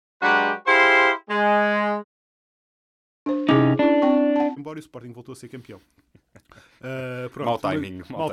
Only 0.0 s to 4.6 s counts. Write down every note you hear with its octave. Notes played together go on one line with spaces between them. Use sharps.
F#3 G#3 D4 F#4 G4 B4
E4 G4 G#4 C5 F5 C6
G#3
D4 C5
C3 C#4 D#4 E4 G#4 D6
C#4 D4 E4
C4 G5 C#6
F#5 A5